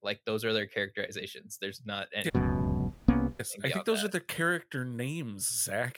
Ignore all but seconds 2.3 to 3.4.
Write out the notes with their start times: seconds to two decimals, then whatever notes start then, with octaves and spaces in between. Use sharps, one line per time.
2.35 D1 C#2 F#2 B2
3.08 C2 A#3 B3 C#4